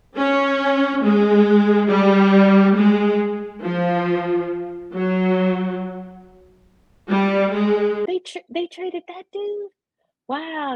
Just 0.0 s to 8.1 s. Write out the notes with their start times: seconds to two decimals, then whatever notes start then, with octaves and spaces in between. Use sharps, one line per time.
0.15 C#4
1.03 G#3
1.89 G3
2.76 G#3
3.63 F3
4.94 F#3
7.10 G3
7.53 G#3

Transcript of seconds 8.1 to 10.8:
They tra- they traded that dude. Wow.